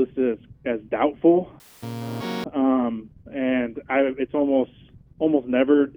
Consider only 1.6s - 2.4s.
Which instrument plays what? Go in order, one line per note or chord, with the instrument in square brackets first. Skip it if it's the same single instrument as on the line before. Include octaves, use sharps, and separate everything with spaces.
[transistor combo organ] A#2 [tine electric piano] C#3
[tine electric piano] C#3
C3 D#3
[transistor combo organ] F#3 A#3 C#4